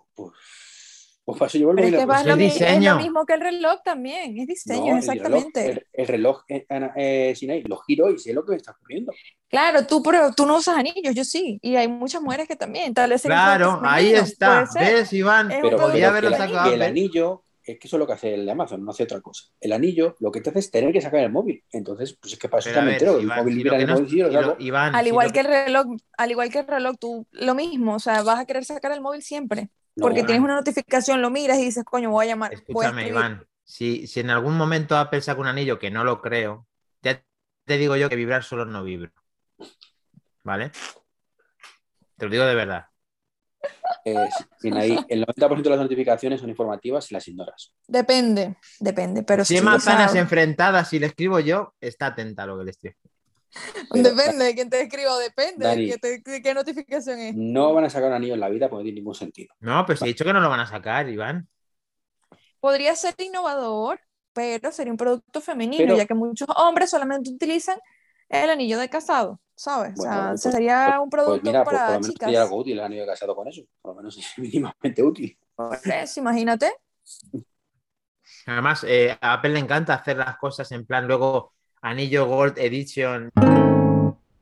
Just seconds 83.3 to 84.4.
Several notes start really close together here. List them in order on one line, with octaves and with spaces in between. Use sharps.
G#2 C4 D#3 C#4 A3